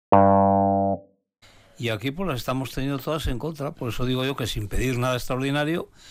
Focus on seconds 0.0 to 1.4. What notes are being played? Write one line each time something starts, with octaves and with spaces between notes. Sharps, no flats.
G2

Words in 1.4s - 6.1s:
Y aquí pues las estamos teniendo todas en contra, por eso digo yo que sin pedir nada extraordinario,